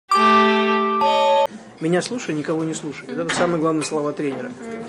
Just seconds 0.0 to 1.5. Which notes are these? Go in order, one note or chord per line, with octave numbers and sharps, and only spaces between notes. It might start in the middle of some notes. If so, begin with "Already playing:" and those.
A3 G4 D6
C#5 D#5 A5